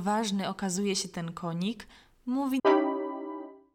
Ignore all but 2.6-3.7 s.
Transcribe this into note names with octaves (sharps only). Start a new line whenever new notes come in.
C#4 D#4 E4 G4 B5